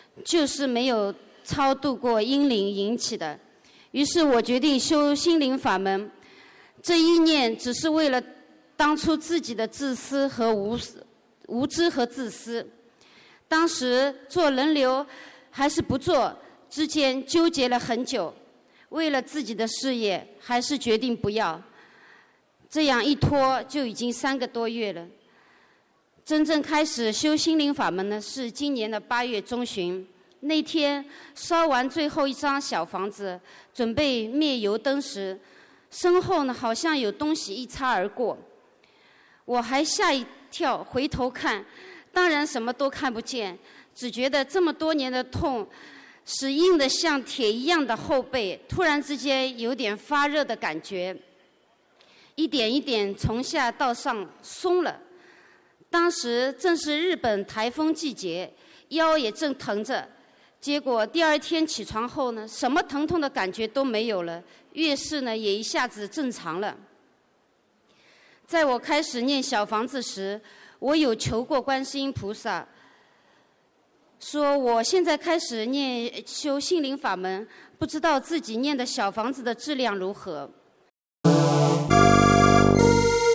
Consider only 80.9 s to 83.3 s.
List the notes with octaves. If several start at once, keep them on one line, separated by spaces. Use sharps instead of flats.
D3 E3
G1 F5 D6 G#6
A#4 C7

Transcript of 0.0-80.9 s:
就是没有超度过阴灵引起的。于是我决定修心灵法门，这一念只是为了当初自己的自私和无无知和自私。当时做人流还是不做之间纠结了很久，为了自己的事业，还是决定不要。这样一拖就已经三个多月了。真正开始修心灵法门呢，是今年的八月中旬。那天烧完最后一张小房子，准备灭油灯时，身后呢好像有东西一擦而过，我还吓一跳，回头看，当然什么都看不见，只觉得这么多年的痛，使硬的像铁一样的后背，突然之间有点发热的感觉。一点一点从下到上松了，当时正是日本台风季节，腰也正疼着。结果第二天起床后呢，什么疼痛的感觉都没有了，月事呢也一下子正常了。在我开始念小房子时，我有求过观世音菩萨，说我现在开始念修心灵法门，不知道自己念的小房子的质量如何。